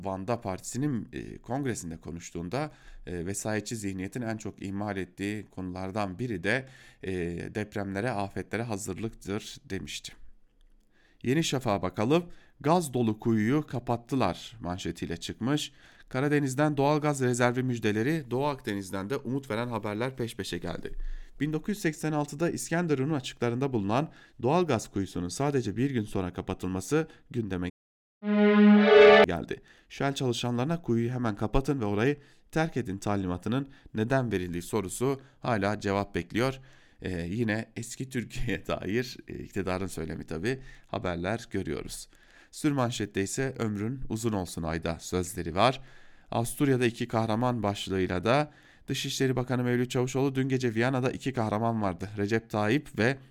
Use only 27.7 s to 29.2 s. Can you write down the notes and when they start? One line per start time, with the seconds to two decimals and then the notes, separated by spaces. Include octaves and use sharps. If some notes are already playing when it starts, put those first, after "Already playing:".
28.21 G#3
28.73 G#4 A4 D5 E5 F#5